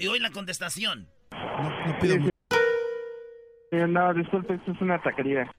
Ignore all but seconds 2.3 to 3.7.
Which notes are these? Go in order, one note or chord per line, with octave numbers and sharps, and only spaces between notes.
A#4 B4